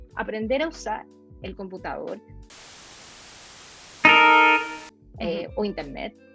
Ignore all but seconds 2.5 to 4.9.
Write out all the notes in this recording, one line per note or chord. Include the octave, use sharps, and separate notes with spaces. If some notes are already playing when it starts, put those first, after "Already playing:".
D#4 A4 A#4